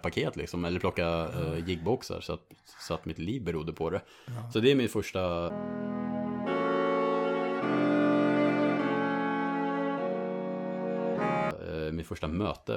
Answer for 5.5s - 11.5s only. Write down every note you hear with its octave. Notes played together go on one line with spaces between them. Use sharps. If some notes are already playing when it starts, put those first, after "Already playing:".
Already playing: E2 B2 G#3 B3
F3 A#3 C#4 F#4 A4
C3 F3 A3 D4
F3 A3 C#4
D#3 F#3 A#3 C#4 F#4
D#2 C#3 F3 G#3 C#4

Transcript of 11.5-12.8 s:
uh, mitt första möte